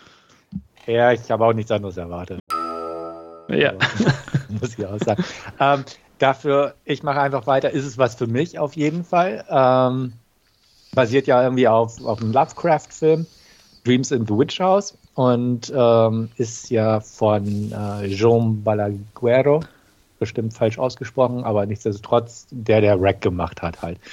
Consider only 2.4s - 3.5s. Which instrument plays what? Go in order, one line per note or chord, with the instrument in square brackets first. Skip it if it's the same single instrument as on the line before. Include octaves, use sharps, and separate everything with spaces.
[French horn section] E2 [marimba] D#6 E6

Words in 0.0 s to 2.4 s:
Ja, ich habe auch nichts anderes erwartet.